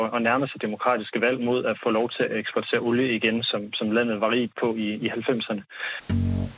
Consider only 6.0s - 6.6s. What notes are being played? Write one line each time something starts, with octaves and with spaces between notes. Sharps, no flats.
F#1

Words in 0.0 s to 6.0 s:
at, at nærme sig demokratiske valg mod at få lov til at eksportere olie igen, som, som landet var rigt på i, i 90'erne.